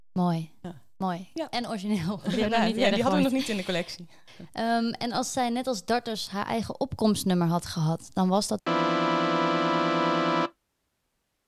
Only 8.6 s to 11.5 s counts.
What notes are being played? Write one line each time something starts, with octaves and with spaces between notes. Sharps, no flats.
E3 F3 B3 C4 D4 E4